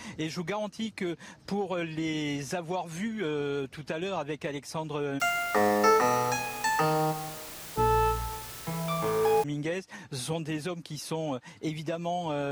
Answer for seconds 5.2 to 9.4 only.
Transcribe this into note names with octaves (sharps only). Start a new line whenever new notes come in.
F5
G#2
A4
B2
G#5
A5
D#3
A#1 A4
E3
D6
A1
G#5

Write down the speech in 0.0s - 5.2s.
Et je vous garantis que pour les avoir vus euh, tout à l'heure avec Alexandre